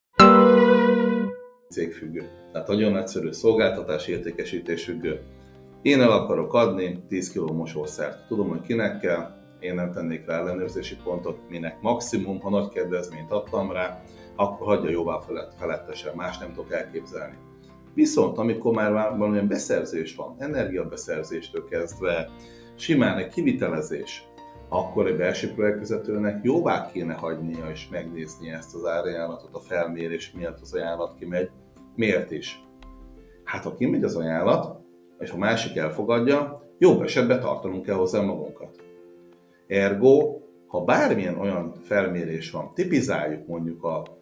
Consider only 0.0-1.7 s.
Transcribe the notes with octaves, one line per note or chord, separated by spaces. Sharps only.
G3 A#3 B4 C6 E6